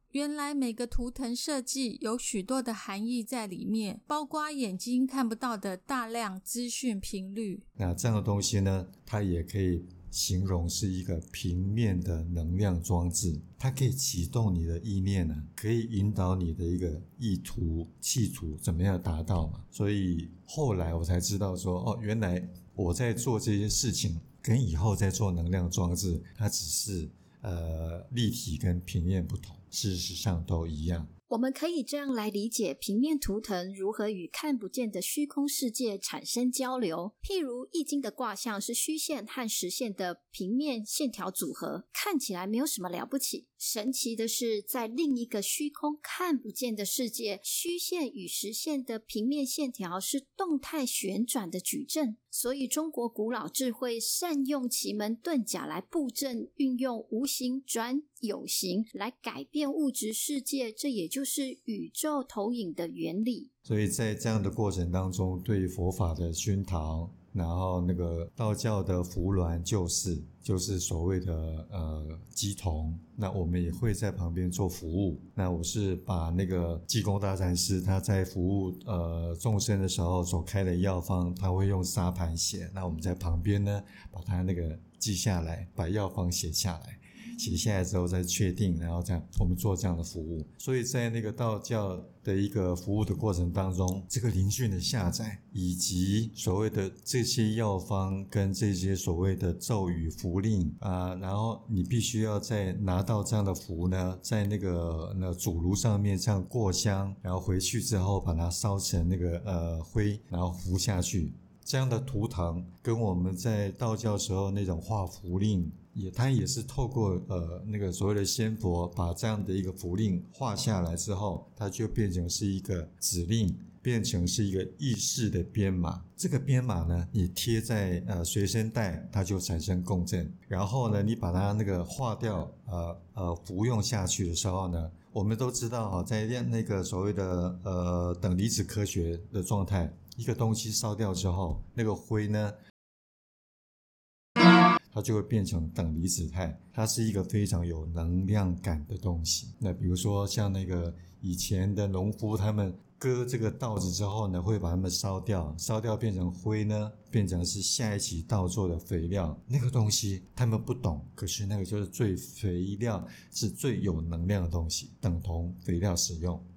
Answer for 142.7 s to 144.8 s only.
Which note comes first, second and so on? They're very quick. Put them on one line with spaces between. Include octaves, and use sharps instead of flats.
A#3 E4 F3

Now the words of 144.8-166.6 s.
它就会变成等离子态，它是一个非常有能量感的东西。那比如说像那个以前的农夫他们。割这个稻子之后呢，会把它们烧掉，烧掉变成灰呢，变成是下一期稻作的肥料。那个东西他们不懂，可是那个就是最肥料，是最有能量的东西，等同肥料使用。